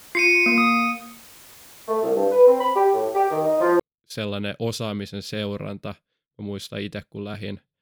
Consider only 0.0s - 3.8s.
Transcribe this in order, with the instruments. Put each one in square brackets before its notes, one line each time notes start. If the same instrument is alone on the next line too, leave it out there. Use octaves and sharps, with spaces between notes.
[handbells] F4 [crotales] C7 C#7 D#7
[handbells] A#3
D#6
[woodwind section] A3
C2
G2
B4
C4
B5
G4
A2
G4
D#3
D#4
F3